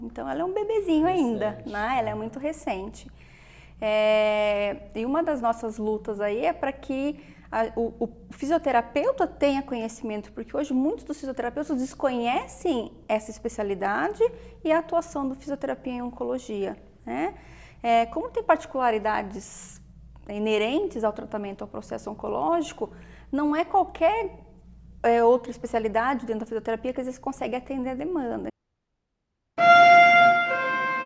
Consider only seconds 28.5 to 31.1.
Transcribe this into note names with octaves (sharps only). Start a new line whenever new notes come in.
F5
C5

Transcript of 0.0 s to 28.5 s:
Então ela é um bebezinho recente. ainda, né? Ela é muito recente. É, e uma das nossas lutas aí é para que a, o, o, fisioterapeuta tenha conhecimento, porque hoje muitos dos fisioterapeutas desconhecem essa especialidade e a atuação do fisioterapia em oncologia. Né? É, como tem particularidades inerentes ao tratamento ao processo oncológico, não é qualquer é, outra especialidade dentro da fisioterapia que às vezes consegue atender a demanda.